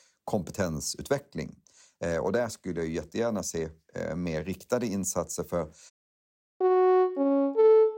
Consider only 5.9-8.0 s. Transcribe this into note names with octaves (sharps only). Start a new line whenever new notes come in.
F#4
C#4
A4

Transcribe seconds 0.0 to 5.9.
kompetensutveckling. Eh, och där skulle jag jättegärna se eh, mer riktade insatser för